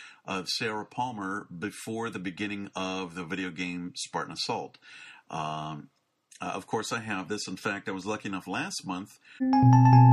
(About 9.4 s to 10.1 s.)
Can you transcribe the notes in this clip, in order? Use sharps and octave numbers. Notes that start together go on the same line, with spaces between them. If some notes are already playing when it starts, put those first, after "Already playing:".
Already playing: C4
G#5
B2
A5
A5
B2 G#5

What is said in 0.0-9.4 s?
of Sarah Palmer before the beginning of the video game Spartan Assault. Um, uh, of course, I have this. In fact, I was lucky enough last month